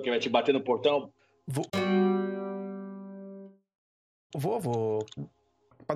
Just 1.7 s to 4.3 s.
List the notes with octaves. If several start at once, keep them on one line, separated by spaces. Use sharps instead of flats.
G3 B3 F#4